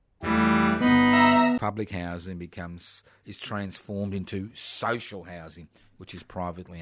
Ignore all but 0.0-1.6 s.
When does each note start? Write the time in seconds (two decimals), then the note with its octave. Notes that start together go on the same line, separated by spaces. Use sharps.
0.23 F2 E3 G3 A3
0.81 D1 G1 B3 D#4 B5
1.13 E5 A#5